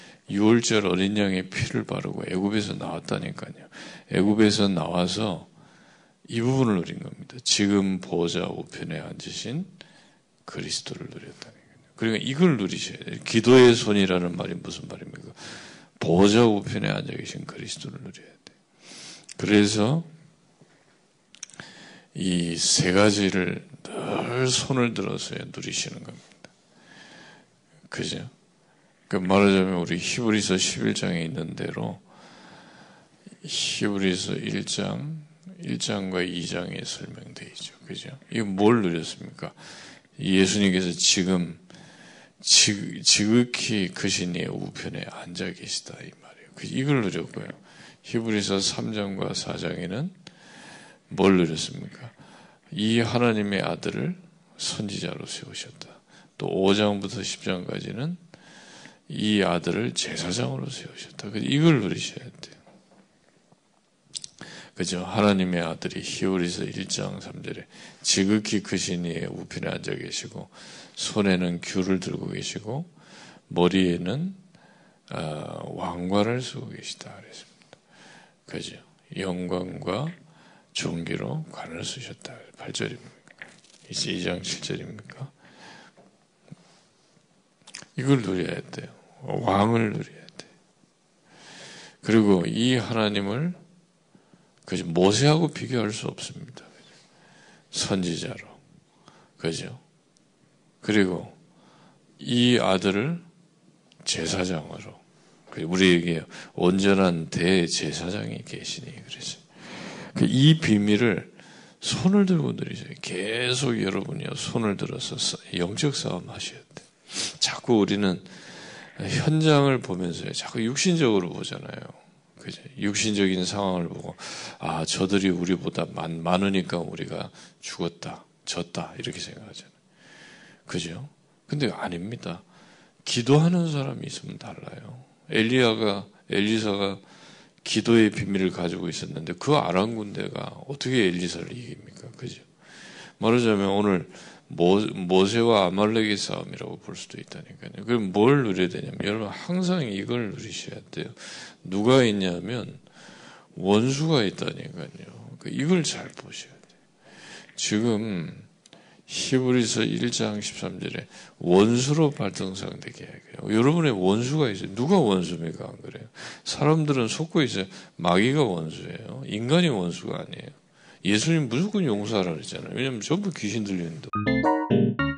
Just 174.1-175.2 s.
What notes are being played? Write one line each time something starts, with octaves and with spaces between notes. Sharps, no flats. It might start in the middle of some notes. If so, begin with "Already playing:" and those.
G#2 D#6
C2 A3 C4 A6 C7
D#4 A#4 C#5 F#5 A#5 B5
A#2 C#3 G3 G#3 A#3
D2 C#4 C#6 F6 A#6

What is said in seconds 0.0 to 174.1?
6월절 어린 양의 피를 바르고 애굽에서 나왔다니까요. 애굽에서 나와서 이 부분을 누린 겁니다. 지금 보좌 우편에 앉으신 그리스도를 누렸다니까요. 그러니까 이걸 누리셔야 돼요. 기도의 손이라는 말이 무슨 말입니까? 보좌 우편에 앉아 계신 그리스도를 누려야 돼요. 그래서 이세 가지를 늘 손을 들어서 누리시는 겁니다. 그죠? 그 말하자면 우리 히브리서 11장에 있는 대로 히브리서 1장, 1장과 2장에 설명되어 있죠. 그죠? 이거 뭘 누렸습니까? 예수님께서 지금 지, 지극히 그 신의 우편에 앉아 계시다 이 말이에요. 그 이걸 누렸고요. 히브리서 3장과 4장에는 뭘 누렸습니까? 이 하나님의 아들을 선지자로 세우셨다. 또 5장부터 10장까지는 이 아들을 제사장으로 세우셨다. 이걸 누리셔야 돼요. 그죠? 하나님의 아들이 히브리서 1장 3절에 지극히 크신 이의 우편에 앉아 계시고 손에는 귤을 들고 계시고 머리에는 어, 왕관을 쓰고 계시다 그랬습니다. 그죠? 영광과 종기로 관을 쓰셨다. 8절입니까? 이제 2장 7절입니까? 이걸 누려야 돼요. 왕을 누려야 돼. 그리고 이 하나님을 그죠 모세하고 비교할 수 없습니다. 선지자로, 그죠? 그리고 이 아들을 제사장으로 우리에게 온전한 대제사장이 계시니 그래서 그이 비밀을 손을 들고 누리세요. 계속 여러분이요 손을 들어서 영적 싸움 하셔야 돼. 자꾸 우리는 현장을 보면서 자꾸 육신적으로 보잖아요. 그죠? 육신적인 상황을 보고 아 저들이 우리보다 많, 많으니까 우리가 죽었다, 졌다 이렇게 생각하잖아요. 그죠? 근데 아닙니다. 기도하는 사람이 있으면 달라요. 엘리야가 엘리사가 기도의 비밀을 가지고 있었는데 그 아람 군대가 어떻게 엘리사를 이깁니까? 그죠? 말하자면 오늘 모 세와 아말렉의 싸움이라고 볼 수도 있다니까요. 그럼 뭘 누려야 되냐면 여러분 항상 이걸 누리셔야 돼요. 누가 있냐면 원수가 있다니까요. 그 이걸 잘 보셔야 돼요. 지금 히브리서 1장 13절에 원수로 발등상되게 해요. 여러분의 원수가 있어요. 누가 원수입니까? 안 그래요? 사람들은 속고 있어요. 마귀가 원수예요. 인간이 원수가 아니에요. 예수님 무조건 용서하라 그랬잖아요. 왜냐면 전부 귀신 들리는데